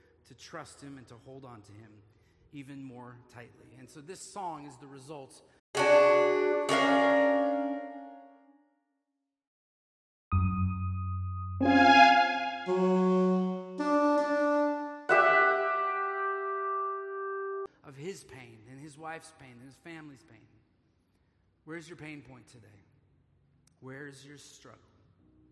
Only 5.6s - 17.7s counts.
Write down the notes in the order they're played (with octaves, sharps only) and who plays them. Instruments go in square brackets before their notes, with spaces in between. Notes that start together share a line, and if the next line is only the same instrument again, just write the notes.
[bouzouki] D4 F#4 G#4
C#4 D4 A#4 F5
[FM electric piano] F#2 D#6
[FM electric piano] C4 C#4 F4 [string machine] F5 G#5
[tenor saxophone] F#3
D4
D4
[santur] G4 E5 F#5